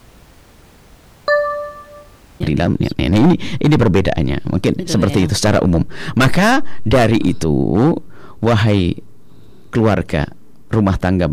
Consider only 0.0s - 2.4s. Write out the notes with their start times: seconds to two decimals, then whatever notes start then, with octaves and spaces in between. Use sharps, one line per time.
1.28 D5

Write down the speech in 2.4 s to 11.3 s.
Iya. di dalamnya. Nah, ini ini perbedaannya. Mungkin Betul, seperti ya. itu secara umum. Maka dari itu, wahai keluarga rumah tangga